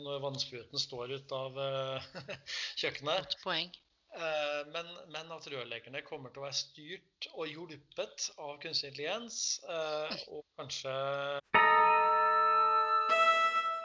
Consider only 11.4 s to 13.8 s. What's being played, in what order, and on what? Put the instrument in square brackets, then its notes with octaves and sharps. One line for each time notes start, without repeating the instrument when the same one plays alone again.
[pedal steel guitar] A4 D#5 A#5 [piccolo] E6
[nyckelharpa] E5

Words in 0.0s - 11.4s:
når vannspruten står ut av kjøkkenet. Godt poeng. Eh, men, men, at rørleggerne kommer til å være styrt og hjulpet av kunstig intelligens. Eh, og kanskje